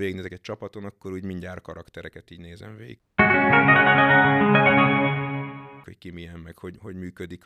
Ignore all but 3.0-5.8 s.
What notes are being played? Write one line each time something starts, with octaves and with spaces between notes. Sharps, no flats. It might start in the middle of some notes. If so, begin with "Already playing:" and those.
G#3 F#4
F#4
C#4
C#3 F#4 A#4
C#3 D#5
C#5 F#5
G#3
C#5 F#5
C#4 D#5 G#5
C#3 F#5 A#5
C#3
G#3
C#4 D#5 G#5
C#5 F#5
C#3
G#4 C#5
C#3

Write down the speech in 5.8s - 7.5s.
hogy ki milyen, meg hogy, hogy működik,